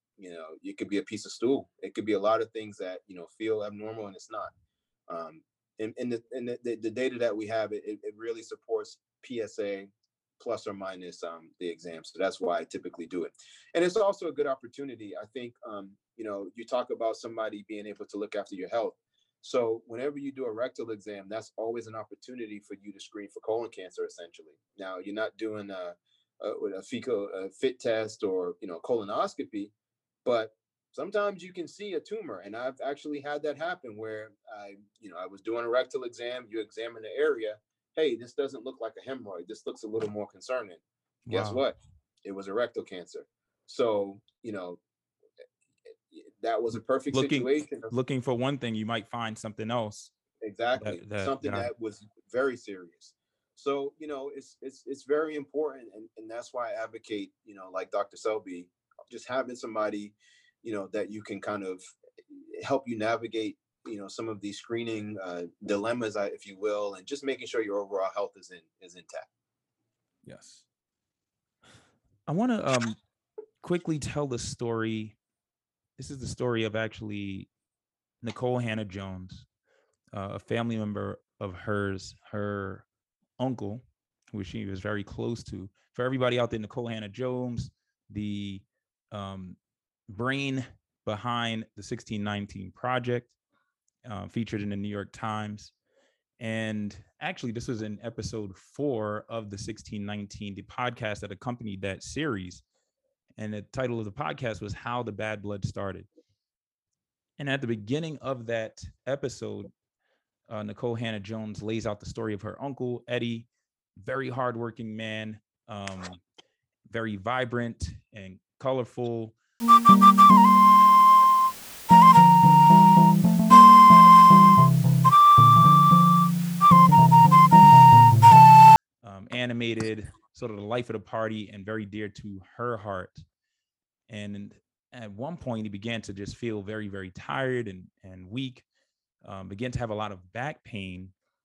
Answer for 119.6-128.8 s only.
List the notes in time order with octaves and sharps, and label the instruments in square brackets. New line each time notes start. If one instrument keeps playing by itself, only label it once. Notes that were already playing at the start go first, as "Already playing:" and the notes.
Already playing: [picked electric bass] A#3
[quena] D6
D6
[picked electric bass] G3 A#3
[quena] D6
D6
[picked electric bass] G3 A#3 [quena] C6
[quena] A#5
C6
[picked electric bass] F3 A3 [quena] A#5
[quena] C6
[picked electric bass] D3 F3 [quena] A#5
[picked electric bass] D3 F3
E3 G3
E3 G3
F3 A3
A3
[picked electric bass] G3 A#3 [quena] C6
[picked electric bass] F3 A3
E3 G3
C3 E3
C3 E3
[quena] C6
D6
[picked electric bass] A#2 D3
E3
D3 F3
D3 F3
[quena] D6
[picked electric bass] D3 F3 [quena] C6
[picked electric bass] D3 [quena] A#5
[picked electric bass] C3 E3
[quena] A#5
[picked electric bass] D3 F3
[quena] C6
[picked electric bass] E3 G3 [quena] A#5
[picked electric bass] D3
C3 E3
A#2 D3
A2 C3
[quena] A#5
[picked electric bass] C3 E3 [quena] A5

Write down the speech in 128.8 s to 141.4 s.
um, animated, sort of the life of the party, and very dear to her heart. And at one point, he began to just feel very, very tired and, and weak, um, began to have a lot of back pain